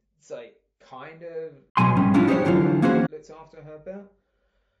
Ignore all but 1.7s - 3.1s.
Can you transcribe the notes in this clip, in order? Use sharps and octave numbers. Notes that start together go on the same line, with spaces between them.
B1 B2 F#3 G#5 C6
G#2 G3 C#4
F3 C#4 D4 E4 F4
D#4 G4 G#4 A#4 C5 C#5
D3 E3 F#3 F4
A#3 C#4 F#4 G#4 C5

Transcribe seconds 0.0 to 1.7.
like kind of